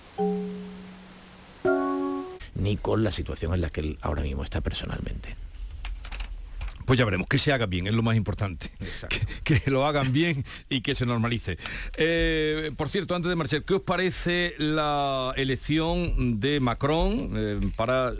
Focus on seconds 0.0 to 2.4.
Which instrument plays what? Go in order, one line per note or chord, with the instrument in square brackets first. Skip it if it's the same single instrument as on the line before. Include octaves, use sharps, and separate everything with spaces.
[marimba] F#3 G#4 G5
[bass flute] C#4 [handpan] F#4 [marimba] D#5 E5 F6